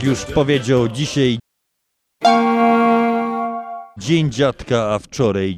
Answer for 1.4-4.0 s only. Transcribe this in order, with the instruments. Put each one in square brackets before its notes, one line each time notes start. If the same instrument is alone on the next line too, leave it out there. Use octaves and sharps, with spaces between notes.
[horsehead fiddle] A#3 [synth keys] F5 G5 C#6